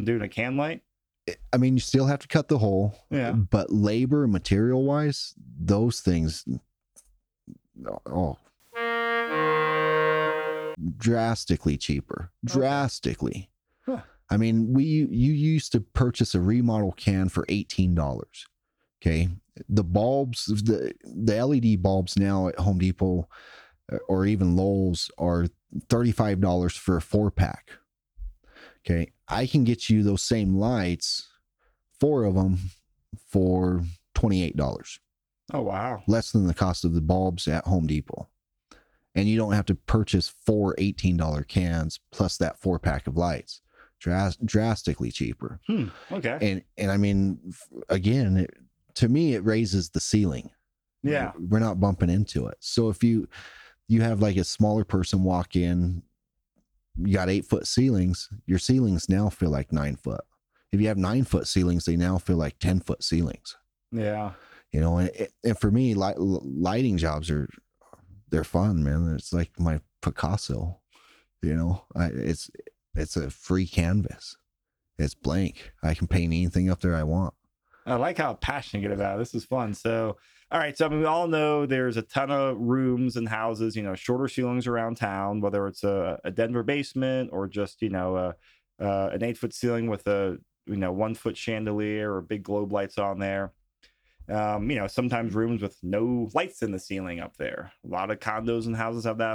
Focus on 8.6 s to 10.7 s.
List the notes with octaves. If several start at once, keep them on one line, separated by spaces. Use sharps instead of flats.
A#3
D#3 A#4 C5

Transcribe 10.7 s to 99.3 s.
drastically cheaper, drastically. Huh. I mean, we you used to purchase a remodel can for eighteen dollars. Okay, the bulbs, the the LED bulbs now at Home Depot uh, or even Lowe's are thirty five dollars for a four pack. Okay, I can get you those same lights, four of them, for twenty eight dollars Oh wow. less than the cost of the bulbs at Home Depot. And you don't have to purchase four $18 cans plus that four pack of lights. Dras- drastically cheaper. Hmm. Okay. And and I mean again, it, to me it raises the ceiling. Yeah. We're not bumping into it. So if you you have like a smaller person walk in, you got 8 foot ceilings, your ceilings now feel like 9 foot. If you have 9 foot ceilings, they now feel like 10 foot ceilings Yeah. you know and, and for me light, lighting jobs are they're fun man it's like my picasso you know I, it's it's a free canvas it's blank i can paint anything up there i want I like how passionate you get about it. This is fun. So, all right. So, I mean, we all know there's a ton of rooms and houses, you know, shorter ceilings around town, whether it's a, a Denver basement or just, you know, a, uh, an eight foot ceiling with a, you know, one foot chandelier or big globe lights on there. Um, you know, sometimes rooms with no lights in the ceiling up there. A lot of condos and houses have that